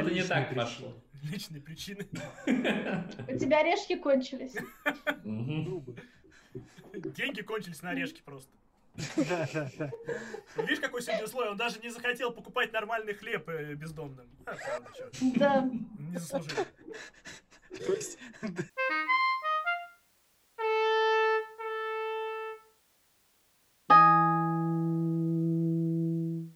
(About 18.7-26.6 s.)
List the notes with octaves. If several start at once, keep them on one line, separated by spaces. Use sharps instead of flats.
C5
D#4
C6
D#5
F5
A4
A4
E3 D#5 G#5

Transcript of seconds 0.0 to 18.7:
Что-то не так пошло. Личные причины. у тебя орешки кончились. Деньги кончились на орешки просто. Да, да, да. Видишь, какой сегодня условие? Он даже не захотел покупать нормальный хлеб э, бездомным. А, правда, Да. не заслужил. То есть,